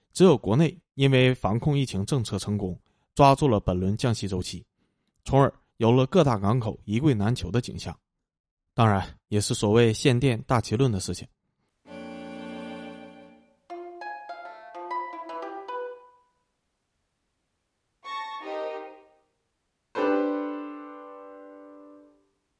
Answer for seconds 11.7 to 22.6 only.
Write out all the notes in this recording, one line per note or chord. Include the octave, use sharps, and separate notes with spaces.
F2 A#3 D4 C#5 G5
F4
G#5
F5
A3
F3
B5
E4
E3
G4
B4
A5 C#6 A#6
D#4 G4 A#4 C5 D#5
D4 G4 A4 B4 C5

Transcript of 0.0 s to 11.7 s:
只有国内因为防控疫情政策成功，抓住了本轮降息周期，从而有了各大港口一柜难求的景象。当然，也是所谓限电大旗论的事情。